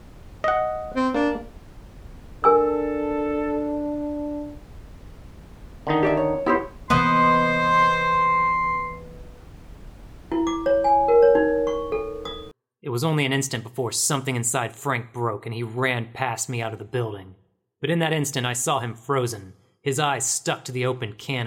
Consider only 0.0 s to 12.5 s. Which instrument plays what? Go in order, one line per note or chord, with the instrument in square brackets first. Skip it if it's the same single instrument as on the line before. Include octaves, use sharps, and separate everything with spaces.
[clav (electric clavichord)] D#5 F#5
[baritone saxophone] C4
[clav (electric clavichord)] A#3 [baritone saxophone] D4
[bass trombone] D4 [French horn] A4 [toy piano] A#4 G#5 E6
[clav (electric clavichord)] D3 D#3 D#4
[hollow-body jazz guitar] G4 D5 E5
C#5
[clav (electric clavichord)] B3 C5 [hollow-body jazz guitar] E4 G4 C#5
[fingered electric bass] C3 E3 A#3 [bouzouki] B3 D#5 [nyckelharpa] C5 [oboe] C6
[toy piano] E4
D6
C#5
G#5
A#4
C#5
D#4
C#6
A4
D#6